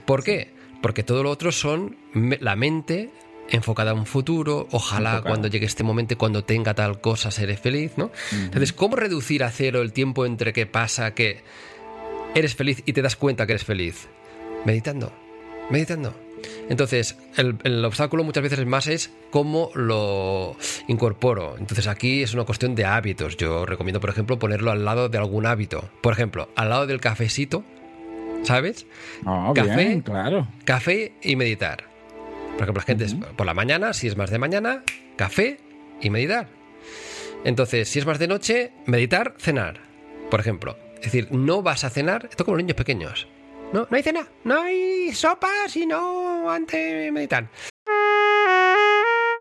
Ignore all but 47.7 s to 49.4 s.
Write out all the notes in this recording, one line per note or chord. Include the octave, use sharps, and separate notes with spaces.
G#4
F#4
G#4
A#4